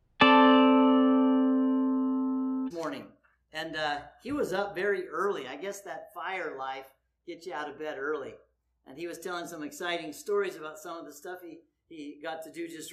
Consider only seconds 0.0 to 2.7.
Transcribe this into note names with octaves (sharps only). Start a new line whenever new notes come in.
C4 A4 D5 A5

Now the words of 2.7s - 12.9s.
morning. And uh, he was up very early. I guess that fire life gets you out of bed early. And he was telling some exciting stories about some of the stuff he, he got to do just